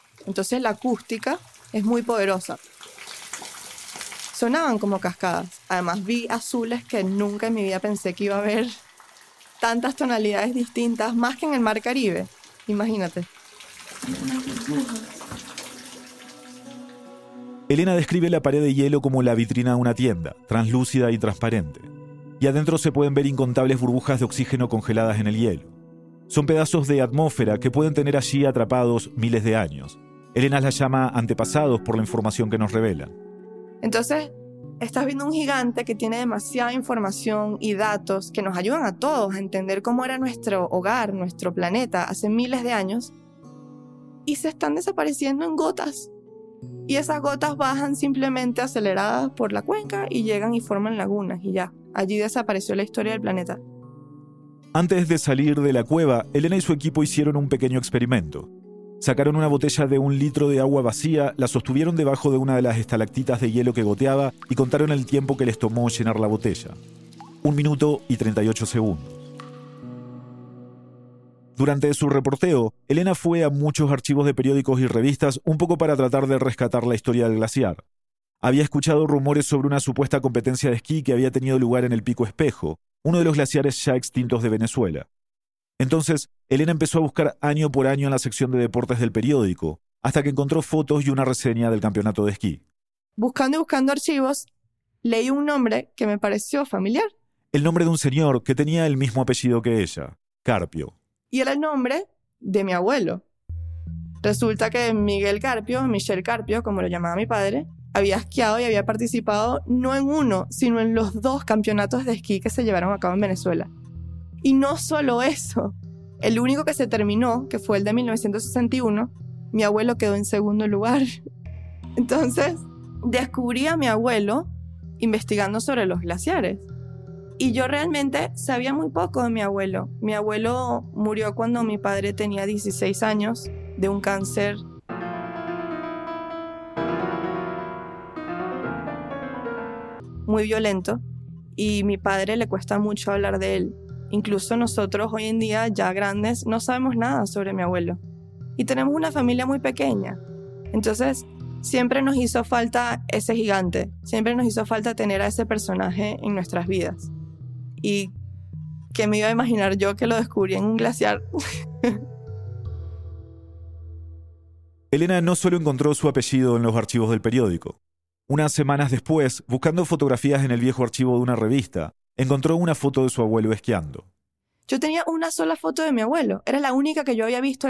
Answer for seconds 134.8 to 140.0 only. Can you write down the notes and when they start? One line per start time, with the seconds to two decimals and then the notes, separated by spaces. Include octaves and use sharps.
134.89 A#2 F3 F#3 A3 F4
135.01 F3 F4
135.13 E4
135.24 E4
135.32 F4
135.36 E4
135.47 F3 F4
135.59 E4
135.71 D#4
135.83 E4
136.07 E4
136.30 E4
136.76 E2 C#3 E3 G3 A#3 E4
136.88 F3 F4
136.99 F#3 F#4
137.11 E4
137.23 F#3 F#4
137.34 F3 F4
137.47 E4
137.58 E4
138.16 D#4
138.28 F3 F4
138.39 F#3 F#4
138.51 C4 C5
138.63 E2 C#3 E3 A3 A#3 A#4
138.87 D4 D5
139.10 C#4 C#5
139.22 C4 C5
139.33 B3 B4
139.45 A#3 A#4
139.57 A3 A4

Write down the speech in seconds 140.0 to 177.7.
muy violento y mi padre le cuesta mucho hablar de él. Incluso nosotros hoy en día, ya grandes, no sabemos nada sobre mi abuelo. Y tenemos una familia muy pequeña. Entonces, siempre nos hizo falta ese gigante, siempre nos hizo falta tener a ese personaje en nuestras vidas. Y que me iba a imaginar yo que lo descubrí en un glaciar. Elena no solo encontró su apellido en los archivos del periódico, unas semanas después, buscando fotografías en el viejo archivo de una revista, encontró una foto de su abuelo esquiando. Yo tenía una sola foto de mi abuelo, era la única que yo había visto,